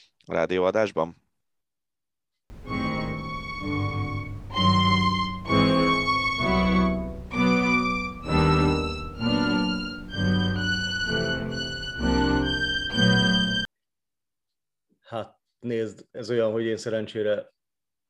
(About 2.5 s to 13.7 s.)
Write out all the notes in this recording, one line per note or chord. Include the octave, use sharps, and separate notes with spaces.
A1 G2 D#3 G#3 C4 C#6
C#6
G#1 G2 D3
G2 D#3 F#3 C6
G#1 G#2 E3 G#3 C4 C#6
C2 B2 F#3 B3 E4
B2 F#3 B3 D6
D#2 D#3 G3 B3 D4 E6
A#2 F#3 B3 D4 F6
G1 G2 D3 F#3 B3 G6
F#6
F2 C3 E3 A3
F#6
C2 C3 F3 A#3 D4 F#6
G6
A#1 A2 F#3 B3 G6